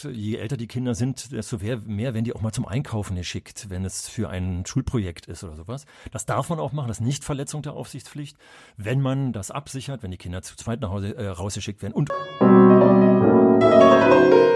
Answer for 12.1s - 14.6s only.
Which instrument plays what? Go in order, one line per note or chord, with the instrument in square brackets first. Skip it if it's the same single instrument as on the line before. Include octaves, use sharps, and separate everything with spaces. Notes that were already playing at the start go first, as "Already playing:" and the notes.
Already playing: [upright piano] C#5
[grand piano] B2 G3 C4
[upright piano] D#5
[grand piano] B2 G3 C4 [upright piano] D5
[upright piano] D#5
[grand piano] A2 F#3 A#3 C#4 E4
[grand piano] A2 F#3 A#3 C#4 E4 [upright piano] E5
[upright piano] D#5
C#5
C5
[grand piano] C#3 F#3 B3 D#4 F#4 [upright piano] B4
[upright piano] C5
A#4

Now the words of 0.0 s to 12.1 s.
Je älter die Kinder sind, desto mehr werden die auch mal zum Einkaufen geschickt, wenn es für ein Schulprojekt ist oder sowas. Das darf man auch machen, das ist nicht Verletzung der Aufsichtspflicht, wenn man das absichert, wenn die Kinder zu zweit nach Hause äh, rausgeschickt werden und